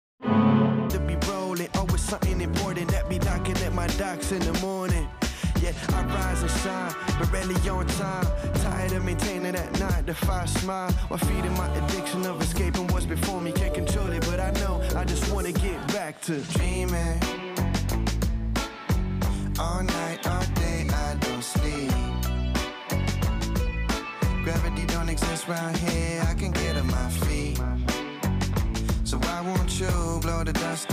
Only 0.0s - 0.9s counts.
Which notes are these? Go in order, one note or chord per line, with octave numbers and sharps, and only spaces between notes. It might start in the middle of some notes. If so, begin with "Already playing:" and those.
G#2 C#3 F#3 A3 B3 C4